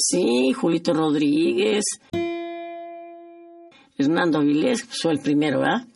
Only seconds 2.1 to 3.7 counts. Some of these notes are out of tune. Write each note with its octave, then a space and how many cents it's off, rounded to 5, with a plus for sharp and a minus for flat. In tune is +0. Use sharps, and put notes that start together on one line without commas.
F4 -45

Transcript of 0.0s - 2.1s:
Sí, Julito Rodríguez,